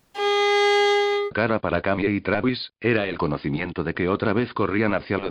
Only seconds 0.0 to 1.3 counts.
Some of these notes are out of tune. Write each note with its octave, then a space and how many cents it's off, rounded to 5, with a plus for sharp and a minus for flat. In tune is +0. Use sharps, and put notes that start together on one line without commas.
G#4 -30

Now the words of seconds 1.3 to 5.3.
cara para Camille y Travis, era el conocimiento de que otra vez corrían hacia lo